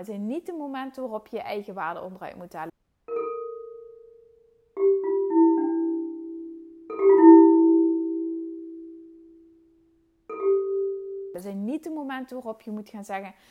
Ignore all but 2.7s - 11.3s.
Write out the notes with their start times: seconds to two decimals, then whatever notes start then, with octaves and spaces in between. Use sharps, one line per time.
3.08 A#4
3.16 A4
4.77 G4
5.04 F4
5.30 E4
5.58 D4
6.90 A4
6.99 G4
7.09 F4
7.18 E4
10.30 A4
10.40 G4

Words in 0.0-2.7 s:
Het zijn niet de momenten waarop je je eigen waarde onderuit moet halen.